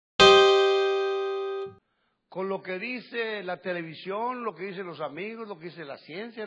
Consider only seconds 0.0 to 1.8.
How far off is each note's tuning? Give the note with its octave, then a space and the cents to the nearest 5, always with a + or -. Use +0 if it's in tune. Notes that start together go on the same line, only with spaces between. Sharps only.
G4 -5 C5 +0 D#5 +0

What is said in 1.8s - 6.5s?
¿Con lo que dice la televisión, lo que dicen los amigos, lo que dice la ciencia?